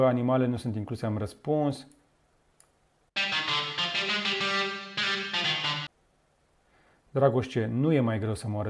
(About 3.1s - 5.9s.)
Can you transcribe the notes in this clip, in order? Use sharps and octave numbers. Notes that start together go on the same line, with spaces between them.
G3
D#3
D3
F3
G3
G#3
G3
G3
G#3
G3
F3
D#3
D3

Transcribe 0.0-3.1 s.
animalele nu sunt incluse? Am răspuns.